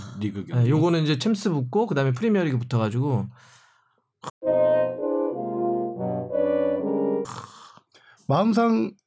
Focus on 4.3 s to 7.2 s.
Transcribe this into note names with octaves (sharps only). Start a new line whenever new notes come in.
F2 B2 D#4 C5
D4 E4 G#4 B4 C5 D5
C3 G#3 A#3 F4
G2 B2 F#3
F#2 D4 B4 C#5 D5
D3 G3 G#3 C#4 G#4 A#4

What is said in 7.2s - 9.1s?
마음상